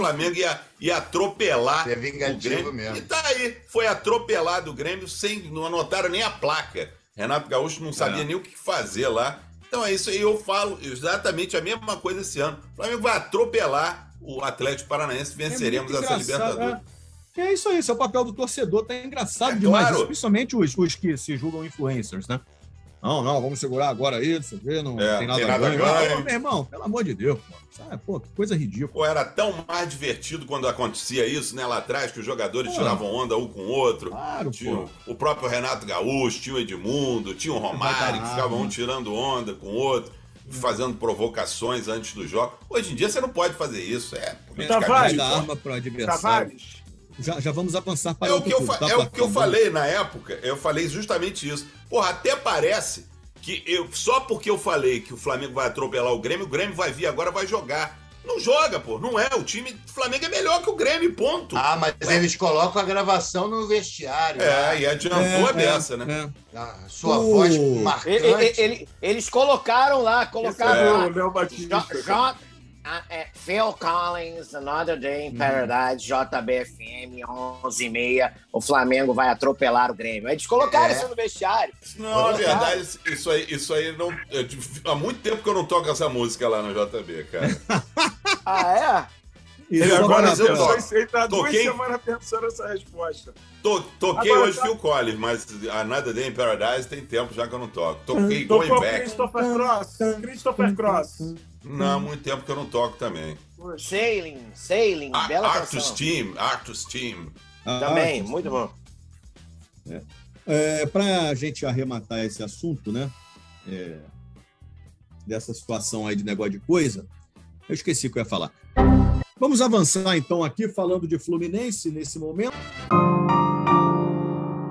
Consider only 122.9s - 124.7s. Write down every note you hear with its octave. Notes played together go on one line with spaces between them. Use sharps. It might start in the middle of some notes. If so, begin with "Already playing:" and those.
G2 D3 F3 C6 D#6
A#5 D6
D3 F3 A#5 D6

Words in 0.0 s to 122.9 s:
Flamengo ia, ia atropelar É vingativo o Grêmio. mesmo. E tá aí, foi atropelado o Grêmio sem. Não anotaram nem a placa. Renato Gaúcho não sabia É. nem o que fazer lá. Então é isso aí, eu falo exatamente a mesma coisa esse ano. O Flamengo vai atropelar o Atlético Paranaense, venceremos É essa Libertadores. É. É isso aí, esse é o papel do torcedor, tá engraçado É demais, claro. principalmente os, os que se julgam influencers, né? Não, não, vamos segurar agora aí, você vê, não É, tem nada, tem nada a ganho. ganho. Meu irmão, pelo amor de Deus, pô, sabe, pô, que coisa ridícula. Pô, era tão mais divertido quando acontecia isso, né? Lá atrás, que os jogadores Pô. tiravam onda um com o outro. Claro, Tinha pô. o próprio Renato Gaúcho, tinha o Edmundo, tinha o Romário, que ficavam um tirando onda com o outro, fazendo provocações antes do jogo. Hoje em dia você não pode fazer isso. É, Tavares, arma pro adversário. Tavares, Já, já vamos avançar para É o que eu, tá, é o que eu Vamos- falei na época, eu falei justamente isso. Porra, até parece que eu, só porque eu falei que o Flamengo vai atropelar o Grêmio, o Grêmio vai vir agora, vai jogar. Não joga, pô. Não é. O time do Flamengo é melhor que o Grêmio, ponto. Ah, mas Ué. eles colocam a gravação no vestiário. É, né? e adiantou a beça, né? é. A sua O- voz marcante. ele- ele- eles colocaram lá, colocaram É. lá. O Léo Batista. J- J- ah, é, Phil Collins, Another Day in Paradise, JBFM, 11 e meia. O Flamengo vai atropelar o Grêmio. Eles colocaram É. isso no vestiário. Não, na verdade, isso aí, isso aí não. há muito tempo que eu não toco essa música lá no JB, cara. Ah, E Ele só agora eu aí, tá duas Toquei. semanas pensando essa resposta. To- toquei Agora hoje tá- Phil Collins, mas Another Day in Paradise tem tempo já que eu não toco. Toquei Tocou Going Back. Christopher Cross. Christopher Cross. Não, há muito tempo que eu não toco também. é. Sailing, Sailing, Ah, bela Arthur's canção. Team, Arthur's Team. Ah, Também, muito bom. É, para a gente arrematar esse assunto, né? é, dessa situação aí de negócio de coisa, eu esqueci o que eu ia falar. Vamos avançar então aqui falando de Fluminense nesse momento.